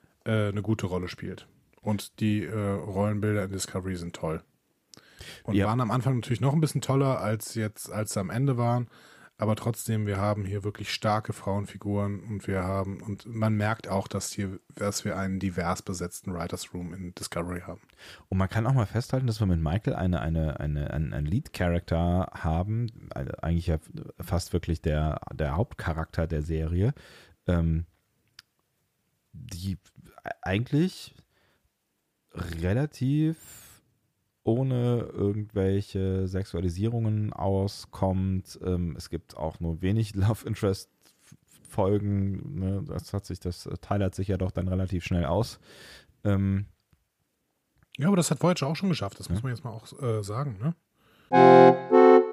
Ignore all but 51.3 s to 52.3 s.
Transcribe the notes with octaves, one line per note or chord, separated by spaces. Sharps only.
C3 F3 C4 C5 F#5 G#5
C4 F#4 A4